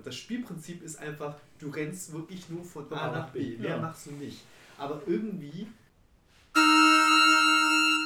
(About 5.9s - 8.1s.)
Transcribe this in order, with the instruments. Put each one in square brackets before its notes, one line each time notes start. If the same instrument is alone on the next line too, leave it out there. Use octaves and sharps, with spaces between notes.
[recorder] D#4 [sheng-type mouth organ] E6 F6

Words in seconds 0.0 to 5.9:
Das Spielprinzip ist einfach, du rennst wirklich nur von A nach B. Mehr Ja. machst du nicht. Aber irgendwie